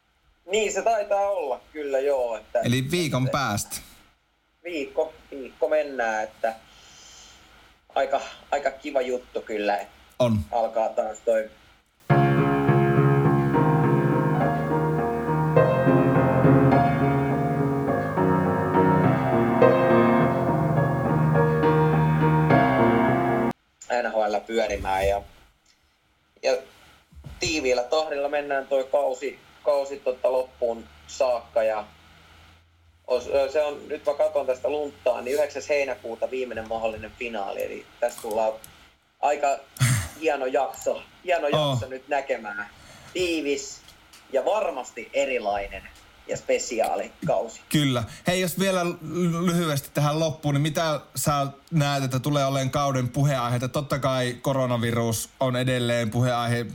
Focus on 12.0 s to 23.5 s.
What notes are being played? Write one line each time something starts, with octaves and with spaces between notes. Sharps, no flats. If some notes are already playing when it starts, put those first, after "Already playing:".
C#2 C#5 F5
C#3
C#2
C#3
C#2
C3 D#3
C#2
C3 D#3
F#5
D#2 C#5 F5
D#3
D#2
D#3
F1 C5 D#5
F2 C#3
F1
F2 C#3
D#2 C#5 F5
C#3
D#2
C#3
G#1 C#5 F5
F#2 D#3
G#1
F#2 D#3
C2
A#2
C2 C5 D#5
A#2
F1
D#2 D#3
F1 C#5 F5
D#2 D#3
D#2 A#4 C#5
D#3
D#2
D#3
C2 C#5 F5
A#2
C2